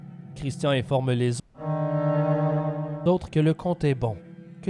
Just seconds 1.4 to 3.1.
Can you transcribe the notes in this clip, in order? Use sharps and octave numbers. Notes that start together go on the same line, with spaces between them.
D3 D#3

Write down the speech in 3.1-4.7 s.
autres que le compte est bon, que